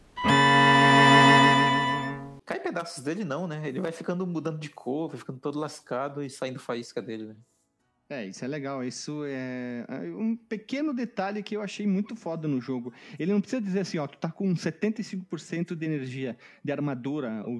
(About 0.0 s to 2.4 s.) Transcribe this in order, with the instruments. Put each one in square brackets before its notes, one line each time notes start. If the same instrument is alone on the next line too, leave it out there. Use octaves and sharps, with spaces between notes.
[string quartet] C#3 A#3 A6 [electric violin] B5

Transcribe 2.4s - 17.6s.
Cai pedaços dele, não, né? Ele vai ficando mudando de cor, vai ficando todo lascado e saindo faísca dele, né? É, isso é legal. Isso é é um pequeno detalhe que eu achei muito foda no jogo. Ele não precisa dizer assim, ó, tu tá com 75% de energia de armadura, ou